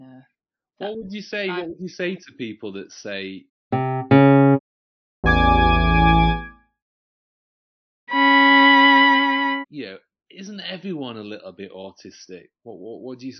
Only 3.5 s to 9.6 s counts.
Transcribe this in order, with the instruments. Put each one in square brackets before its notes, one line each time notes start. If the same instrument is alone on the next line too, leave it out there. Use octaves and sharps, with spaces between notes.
[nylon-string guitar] C3
C#3
[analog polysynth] A1 E2 G#5 D6 G#6
[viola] C#4 B5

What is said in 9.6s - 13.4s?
you know, isn't everyone a little bit autistic? What what what do you